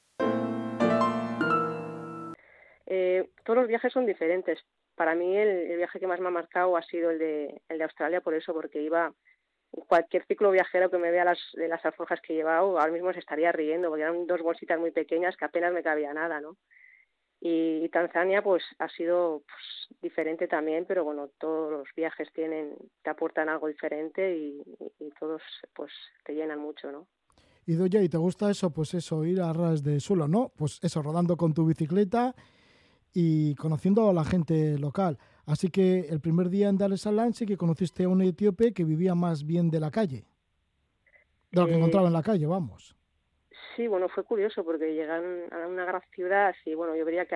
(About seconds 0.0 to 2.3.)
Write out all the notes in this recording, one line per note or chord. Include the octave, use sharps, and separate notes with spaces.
A#2 A3 C4 E4 C5
A#2 F3 A3 D5
E5
C6
E3 A#3 E4 F6
E6